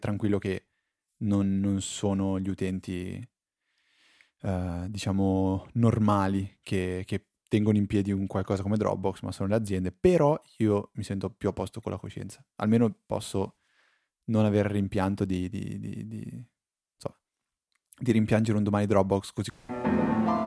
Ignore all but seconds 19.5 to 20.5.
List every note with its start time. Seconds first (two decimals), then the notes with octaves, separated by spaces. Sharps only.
19.69 B2 D5
19.84 E2 A#2 F#3 G#3 C4
19.97 D#2 D3 F3 C4
20.10 A2
20.26 E5 F5 A5 B5 C6 D6